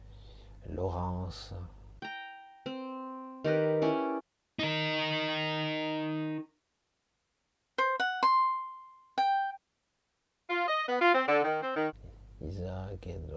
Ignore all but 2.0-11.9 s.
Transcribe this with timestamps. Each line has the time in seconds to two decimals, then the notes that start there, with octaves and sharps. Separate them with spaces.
2.02 G5 A#5
2.66 C4
3.44 D#3 G4 A#4 B4
3.82 C#4 E4 D5
4.59 D#4 A#4
7.78 C5
8.00 F#5
8.23 C6
9.18 G5
10.49 F4
10.68 D#5
10.89 B3
11.01 F4
11.14 C4
11.28 D3
11.43 D#3
11.62 C4
11.76 D#3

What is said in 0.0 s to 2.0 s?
Laurence,